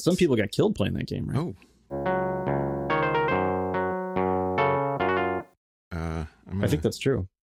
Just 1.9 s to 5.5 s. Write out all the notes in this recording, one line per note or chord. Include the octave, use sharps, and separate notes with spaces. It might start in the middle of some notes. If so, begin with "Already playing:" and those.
Already playing: C#2
F#3
C#2
D#3 C#5
C5
A#4
F#2 C5
F#3
F#2
C#3 A4
F#2 F4
F#4
F4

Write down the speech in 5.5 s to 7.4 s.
Uh, gonna, I think that's true.